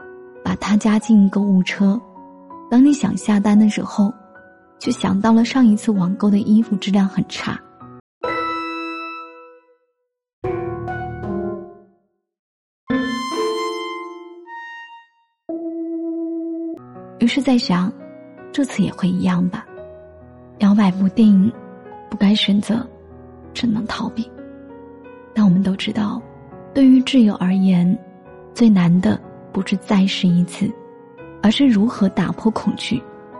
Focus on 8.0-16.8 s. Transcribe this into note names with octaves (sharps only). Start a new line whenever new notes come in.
E4 B4 E6 B6
D#1 A2 C#3 F4 F#4 B4
F#5
G3 G#3 F4
A#3 C4 C6 A6
E4 F4 A4
A#5
E4